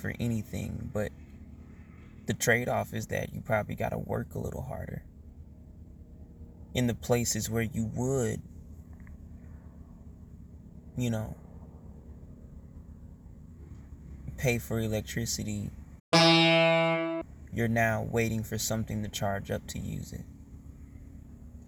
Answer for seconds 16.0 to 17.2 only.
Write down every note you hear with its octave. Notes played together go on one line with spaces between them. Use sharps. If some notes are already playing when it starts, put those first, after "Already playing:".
E3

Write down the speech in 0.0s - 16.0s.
for anything. But the trade off is that you probably got to work a little harder. In the places where you would, you know, pay for electricity,